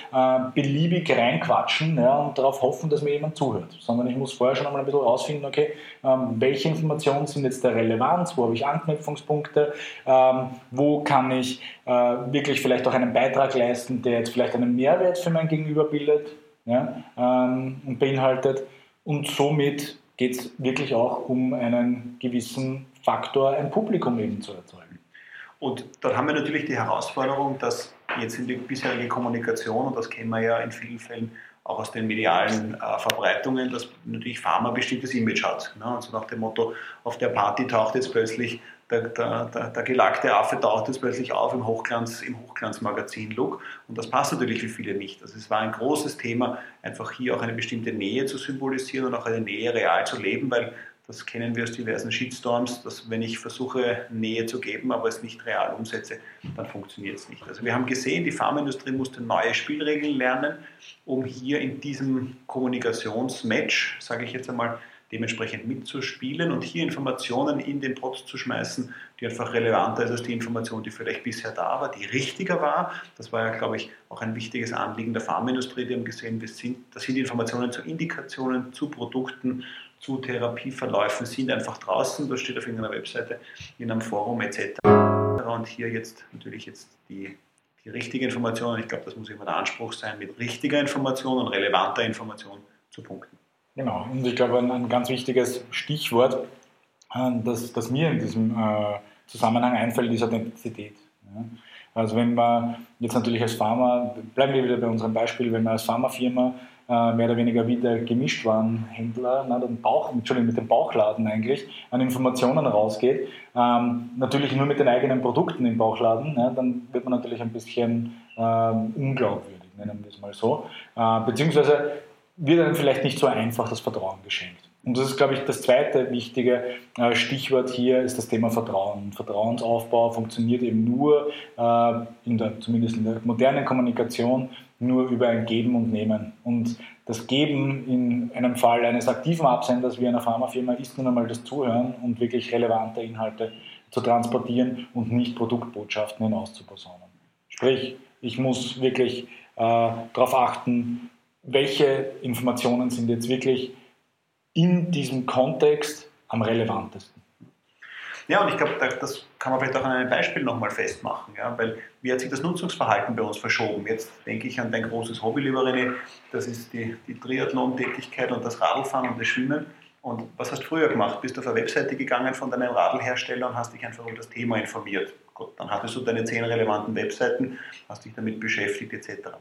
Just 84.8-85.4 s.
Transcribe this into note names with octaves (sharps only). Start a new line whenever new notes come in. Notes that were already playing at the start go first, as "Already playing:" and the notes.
G#2 F#3 C#4 E4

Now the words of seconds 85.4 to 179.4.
Und hier jetzt natürlich jetzt die, die richtige Information. Ich glaube, das muss immer der Anspruch sein, mit richtiger Information und relevanter Information zu punkten. Genau, und ich glaube, ein, ein ganz wichtiges Stichwort, äh, das, das mir in diesem äh, Zusammenhang einfällt, ist Authentizität. Ja. Also wenn man jetzt natürlich als Pharma, bleiben wir wieder bei unserem Beispiel, wenn man als Pharmafirma äh, mehr oder weniger wie der Gemischtwarenhändler, na, den Bauch, Entschuldigung, mit dem Bauchladen eigentlich, an Informationen rausgeht, ähm, natürlich nur mit den eigenen Produkten im Bauchladen, ja, dann wird man natürlich ein bisschen äh, unglaubwürdig. nennen wir es mal so. Äh, beziehungsweise wird einem vielleicht nicht so einfach das Vertrauen geschenkt. Und das ist, glaube ich, das zweite wichtige äh, Stichwort hier, ist das Thema Vertrauen. Vertrauensaufbau funktioniert eben nur, äh, in der, zumindest in der modernen Kommunikation, nur über ein Geben und Nehmen. Und das Geben in einem Fall eines aktiven Absenders wie einer Pharmafirma ist nun einmal das Zuhören und wirklich relevante Inhalte zu transportieren und nicht Produktbotschaften hinauszuposaunen. Sprich, ich muss wirklich äh, darauf achten, welche Informationen sind jetzt wirklich in diesem Kontext am relevantesten. Ja, und ich glaube, das kann man vielleicht auch an einem Beispiel nochmal festmachen, ja, weil wie hat sich das Nutzungsverhalten bei uns verschoben? Jetzt denke ich an dein großes Hobby, lieber René, das ist die, die Triathlon-Tätigkeit und das Radlfahren und das Schwimmen. Und was hast du früher gemacht? Bist du auf eine Webseite gegangen von deinem Radlhersteller und hast dich einfach über das Thema informiert. Gut, dann hattest du deine zehn relevanten Webseiten, hast dich damit beschäftigt etc.